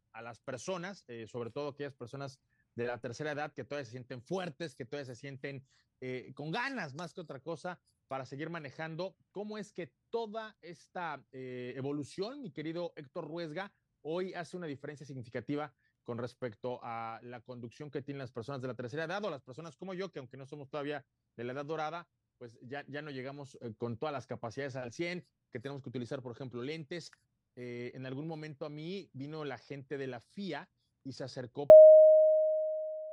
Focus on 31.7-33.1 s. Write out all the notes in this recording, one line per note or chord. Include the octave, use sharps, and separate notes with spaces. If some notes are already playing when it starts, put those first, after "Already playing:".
Already playing: D#5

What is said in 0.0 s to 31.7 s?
a las personas, eh, sobre todo aquellas personas de la tercera edad que todavía se sienten fuertes, que todavía se sienten eh, con ganas más que otra cosa para seguir manejando. ¿Cómo es que toda esta eh, evolución, mi querido Héctor Ruesga, hoy hace una diferencia significativa con respecto a la conducción que tienen las personas de la tercera edad o las personas como yo, que aunque no somos todavía de la edad dorada, pues ya, ya no llegamos eh, con todas las capacidades al 100, que tenemos que utilizar, por ejemplo, lentes. Eh, en algún momento a mí vino la gente de la FIA y se acercó